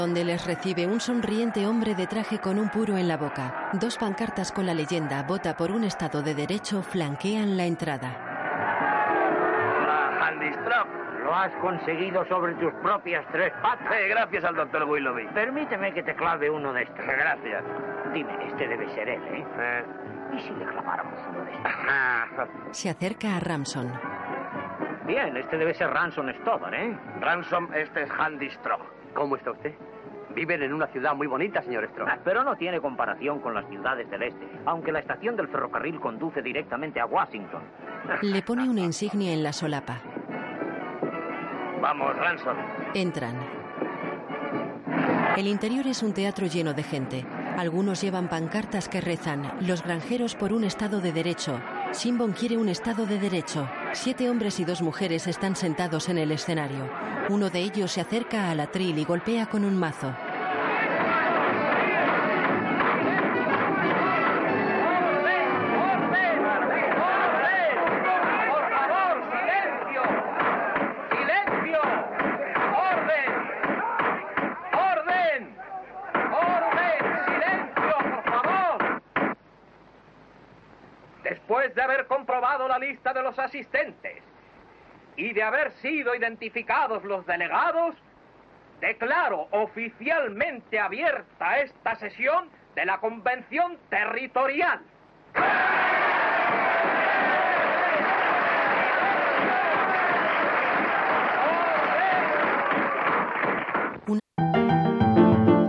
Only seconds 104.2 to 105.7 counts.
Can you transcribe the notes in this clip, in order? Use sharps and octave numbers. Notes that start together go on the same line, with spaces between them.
E3 G5
G3 A#3 F5
E3 G5
G3 A#3
A2 G5
F3 A3 D4
A2
F3 A3 D4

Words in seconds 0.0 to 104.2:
donde les recibe un sonriente hombre de traje con un puro en la boca. Dos pancartas con la leyenda Vota por un Estado de Derecho flanquean la entrada. Lo has conseguido sobre tus propias tres patas. Eh, gracias al doctor Willoughby. Permíteme que te clave uno de estos. Gracias. Dime, este debe ser él, ¿eh? Eh, ¿Y si le claváramos uno de estos? Se acerca a Ramson. Bien, este debe ser Ransom Stoddard, ¿eh? Ransom, este es Handy Straw. ¿Cómo está usted? Viven en una ciudad muy bonita, señor Strong. Ah, Pero no tiene comparación con las ciudades del este, aunque la estación del ferrocarril conduce directamente a Washington. Le pone una insignia en la solapa. Vamos, Ransom. Entran. El interior es un teatro lleno de gente. Algunos llevan pancartas que rezan Los granjeros por un Estado de Derecho. Simbon quiere un Estado de Derecho. Siete hombres y dos mujeres están sentados en el escenario. Uno de ellos se acerca al atril y golpea con un mazo. La lista de los asistentes y de haber sido identificados los delegados, declaro oficialmente abierta esta sesión de la Convención Territorial. Un